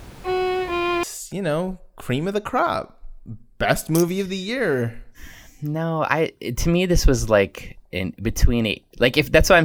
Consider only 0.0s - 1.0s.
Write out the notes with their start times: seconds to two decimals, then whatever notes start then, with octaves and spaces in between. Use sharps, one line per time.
0.27 F#4
0.69 F4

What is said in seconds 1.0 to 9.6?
you know, cream of the crop. Best movie of the year. No, I to me this was like in between it like if that's what i'm